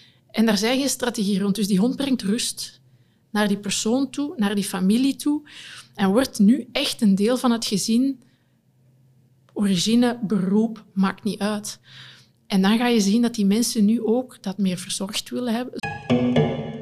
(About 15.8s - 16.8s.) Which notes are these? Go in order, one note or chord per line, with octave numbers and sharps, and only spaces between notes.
G#5
B2
D2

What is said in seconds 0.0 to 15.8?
En daar zijn geen strategie rond. Dus die hond brengt rust naar die persoon toe, naar die familie toe. En wordt nu echt een deel van het gezin. Origine, beroep, maakt niet uit. En dan ga je zien dat die mensen nu ook dat meer verzorgd willen hebben,